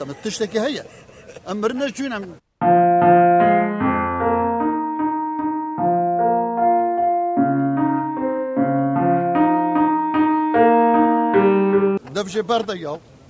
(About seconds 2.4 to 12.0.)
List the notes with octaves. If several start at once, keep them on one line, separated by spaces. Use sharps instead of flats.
F3
F3
G#3
F2
A#3
D#4
D#4
D#4
F3
A#3
F4
F4
C#3
D#4
C4
C#3
F3
D#4
D#4
D#4
A#3
D#4
G3
G3